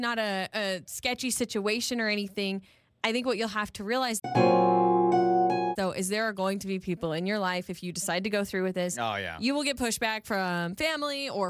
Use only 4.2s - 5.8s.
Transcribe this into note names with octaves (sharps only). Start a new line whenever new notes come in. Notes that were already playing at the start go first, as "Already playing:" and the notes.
F#5
A#2 F#3 C4 F4 G#5
F#5
G#5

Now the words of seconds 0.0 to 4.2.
not a, a sketchy situation or anything. I think what you'll have to realize